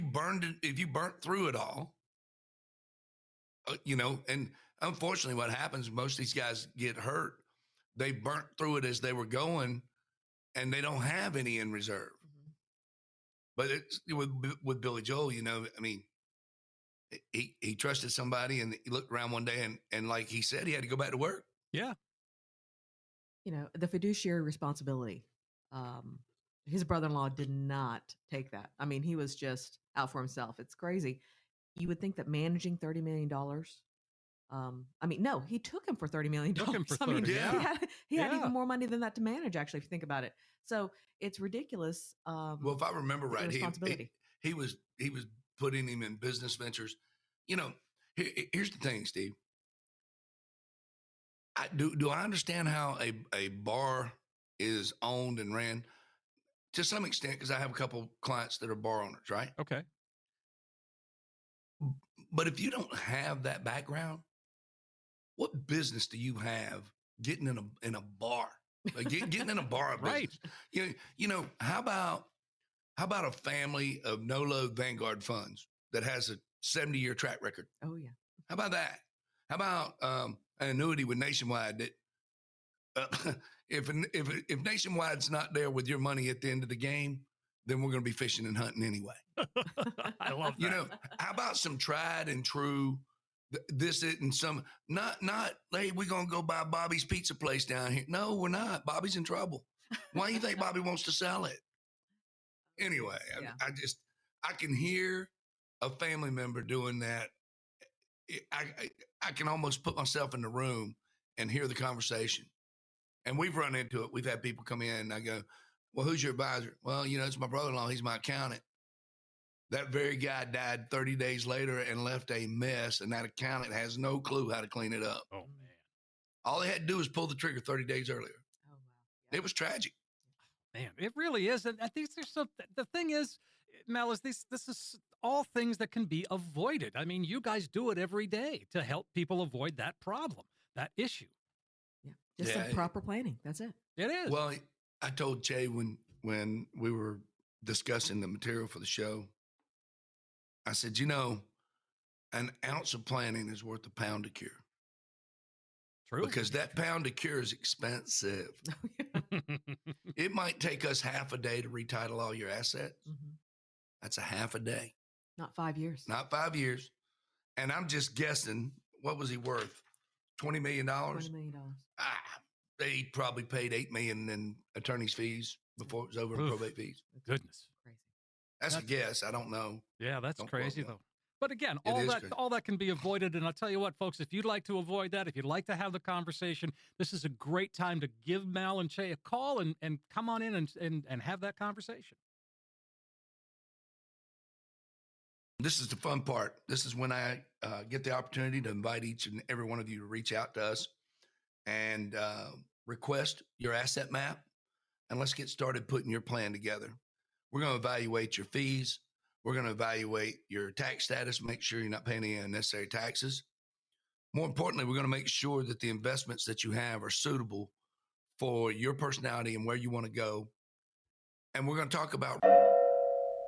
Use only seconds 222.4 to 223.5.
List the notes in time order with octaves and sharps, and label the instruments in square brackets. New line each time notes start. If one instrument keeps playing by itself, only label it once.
[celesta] B4 C#5 E5 F5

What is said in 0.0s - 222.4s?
burned it if you burnt through it all uh, you know and unfortunately what happens most of these guys get hurt they burnt through it as they were going and they don't have any in reserve. But it's with with Billy Joel, you know, I mean, he he trusted somebody, and he looked around one day, and and like he said, he had to go back to work. Yeah. You know, the fiduciary responsibility. Um, his brother-in-law did not take that. I mean, he was just out for himself. It's crazy. You would think that managing thirty million dollars. Um, I mean, no, he took him for thirty million dollars. I mean, 30, he had he had even more money than that to manage. Actually, if you think about it, so it's ridiculous. Um, Well, if I remember right, he, he he was he was putting him in business ventures. You know, here, here's the thing, Steve. I do do I understand how a a bar is owned and ran to some extent because I have a couple clients that are bar owners, right? Okay. But if you don't have that background, what business do you have getting in a in a bar? Like get, getting in a bar, Right. You know, you know how about how about a family of no load Vanguard funds that has a seventy year track record? oh yeah, How about that? How about um, an annuity with Nationwide that uh, if if if Nationwide's not there with your money at the end of the game, then we're going to be fishing and hunting anyway. I love that. You know, how about some tried and true? Th- This it and some not not. Hey, we're gonna go buy Bobby's Pizza Place down here. No, we're not. Bobby's in trouble. Why do you think Bobby wants to sell it? Anyway, I- I, just I can hear a family member doing that. I, I I can almost put myself in the room and hear the conversation. And we've run into it. We've had people come in and I go, Well, who's your advisor? Well, you know, it's my brother in law. He's my accountant. That very guy died 30 days later and left a mess, and that accountant has no clue how to clean it up. Oh man. All they had to do was pull the trigger 30 days earlier. Oh wow. Yeah. It was tragic. Man, it really is. And I think there's some, the thing is, Mal, is this this is all things that can be avoided. I mean, you guys do it every day to help people avoid that problem, that issue. yeah. Just Yeah, some it- proper planning. That's it. It is. Well, I told Chae when when we were discussing the material for the show, I said, you know, an ounce of planning is worth a pound of cure true. because that pound of cure is expensive. It might take us half a day to retitle all your assets. Mhm. That's a half a day, Not five years. not five years. And I'm just guessing, what was he worth? Twenty million dollars. Twenty million dollars. Ah, they probably paid eight million in attorney's fees before it was over in Oof. probate fees. Goodness. Crazy. That's, That's- a guess. I don't know. Yeah, that's Don't crazy though. But again, It all that crazy. all that can be avoided. And I'll tell you what, folks, if you'd like to avoid that, if you'd like to have the conversation, this is a great time to give Mal and Chae a call and, and come on in and, and, and have that conversation. This is the fun part. This is when I uh, get the opportunity to invite each and every one of you to reach out to us and uh, request your asset map. And let's get started putting your plan together. We're going to evaluate your fees. We're going to evaluate your tax status, make sure you're not paying any unnecessary taxes. More importantly, we're going to make sure that the investments that you have are suitable for your personality and where you want to go. And we're going to talk about